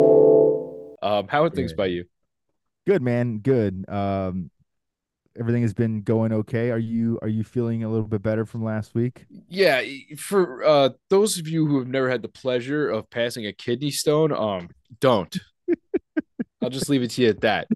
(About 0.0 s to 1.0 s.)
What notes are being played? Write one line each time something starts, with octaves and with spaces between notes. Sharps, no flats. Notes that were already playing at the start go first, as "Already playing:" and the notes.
Already playing: D2 C3 E3 A3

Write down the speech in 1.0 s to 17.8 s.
Um, how are things Right. by you? Good man, good. Um, everything has been going okay. Are you are you feeling a little bit better from last week? Yeah, for uh those of you who have never had the pleasure of passing a kidney stone, um, don't. I'll just leave it to you at that.